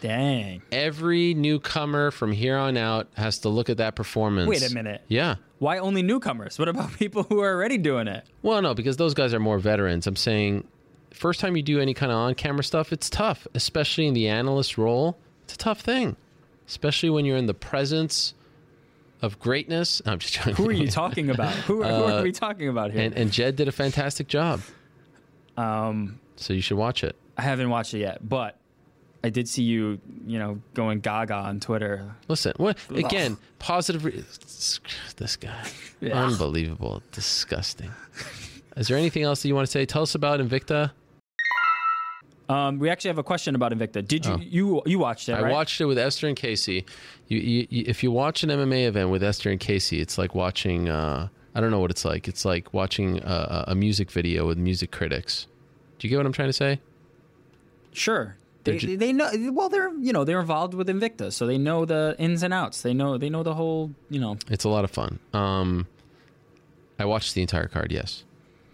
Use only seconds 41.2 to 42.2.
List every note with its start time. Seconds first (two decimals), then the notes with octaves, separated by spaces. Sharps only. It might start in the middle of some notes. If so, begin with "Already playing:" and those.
41.39 A#6
41.45 C7
41.51 B5
41.57 F6
41.64 E6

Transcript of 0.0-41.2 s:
Dang. Every newcomer from here on out has to look at that performance. Wait a minute. Yeah. Why only newcomers? What about people who are already doing it? Well, no, because those guys are more veterans. I'm saying, first time you do any kind of on-camera stuff, it's tough, especially in the analyst role. It's a tough thing, especially when you're in the presence of greatness. I'm just joking. Who are you talking about? Who, uh, who are we talking about here? And, and, Jed did a fantastic job. Um, so you should watch it. I haven't watched it yet, but I did see you, you know, going gaga on Twitter. Listen, what again? Positive. Re- this guy, yeah. unbelievable, disgusting. Is there anything else that you want to say? Tell us about Invicta.